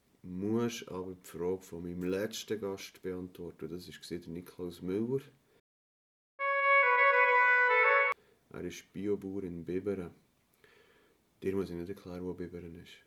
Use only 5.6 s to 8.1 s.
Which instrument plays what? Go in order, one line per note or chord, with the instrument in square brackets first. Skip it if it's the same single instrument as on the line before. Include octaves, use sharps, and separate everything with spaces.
[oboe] C#5
C#5
B4
C#5
B4
B4
A4
C#5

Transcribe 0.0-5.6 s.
musst aber die Frage von meinem letzten Gast beantworten. Das war der Niklaus Müller.